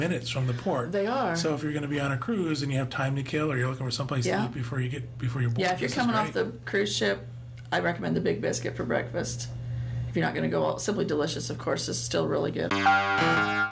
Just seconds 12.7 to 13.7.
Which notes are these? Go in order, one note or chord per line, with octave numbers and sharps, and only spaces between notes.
G2
G5 F6
B1 E3
G#2